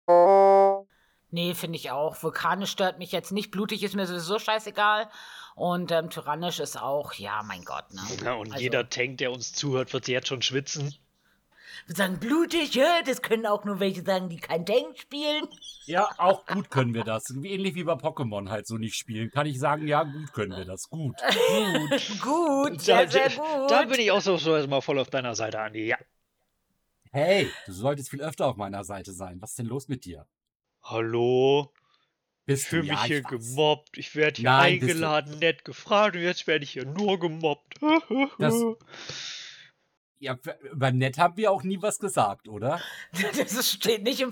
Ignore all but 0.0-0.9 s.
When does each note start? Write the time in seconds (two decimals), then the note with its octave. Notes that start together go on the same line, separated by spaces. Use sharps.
0.08 F3
0.26 G3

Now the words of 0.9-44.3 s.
Nee, finde ich auch. Vulkanisch stört mich jetzt nicht. Blutig ist mir sowieso scheißegal. Und ähm, tyrannisch ist auch, ja, mein Gott, ne? Ja, und Also- jeder Tank, der uns zuhört, wird jetzt schon schwitzen. Wir sagen blutig, ja, das können auch nur welche sagen, die kein Tank spielen. Ja, auch gut können wir das. Ähnlich wie bei Pokémon halt so nicht spielen. Kann ich sagen, ja, gut können wir das. Gut. Gut, sehr, da, sehr da- gut. Da bin ich auch so, so mal voll auf deiner Seite, Andi. Ja. Hey, du solltest viel öfter auf meiner Seite sein. Was ist denn los mit dir? Hallo? Ich Bist fühle du? mich Ja, hier ich gemobbt. Ich werde hier Nein, eingeladen, nett gefragt und jetzt werde ich hier nur gemobbt. Das- Ja, über nett haben wir auch nie was gesagt, oder? Das steht nicht im